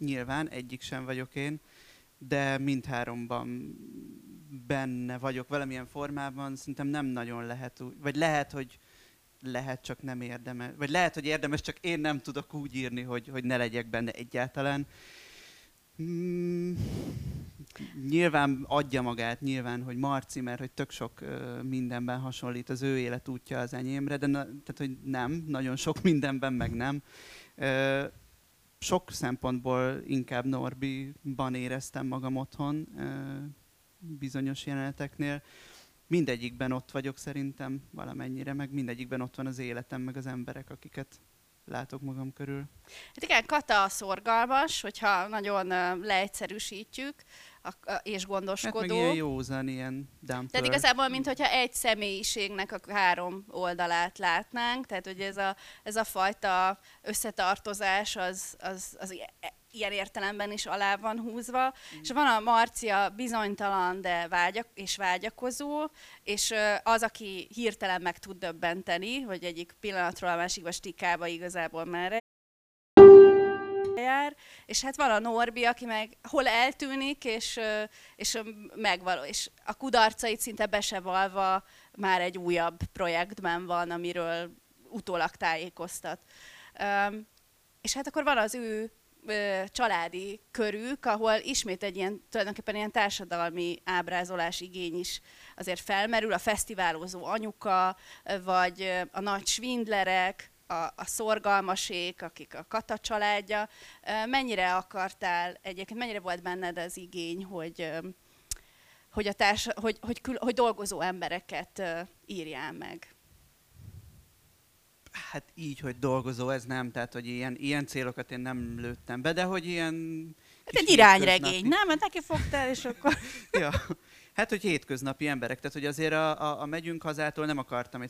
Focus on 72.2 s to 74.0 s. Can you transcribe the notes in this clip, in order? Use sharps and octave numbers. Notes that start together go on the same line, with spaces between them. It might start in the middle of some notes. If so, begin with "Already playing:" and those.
G4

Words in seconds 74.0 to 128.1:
jár, és hát van a Norbi, aki meg hol eltűnik, és, és megvaló, és a kudarcait szinte be se valva már egy újabb projektben van, amiről utólag tájékoztat. És hát akkor van az ő családi körük, ahol ismét egy ilyen, tulajdonképpen ilyen társadalmi ábrázolás igény is azért felmerül, a fesztiválozó anyuka, vagy a nagy svindlerek, a, a szorgalmasék, akik a Kata családja. Mennyire akartál egyébként, mennyire volt benned az igény, hogy, hogy, a társ, hogy, hogy, hogy, hogy dolgozó embereket írjál meg? Hát így, hogy dolgozó, ez nem, tehát hogy ilyen, ilyen célokat én nem lőttem be, de hogy ilyen... Hát egy irányregény, nem? Mert neki fogtál, és akkor... ja. Hát, hogy hétköznapi emberek, tehát hogy azért a, a, a megyünk hazától nem akartam egy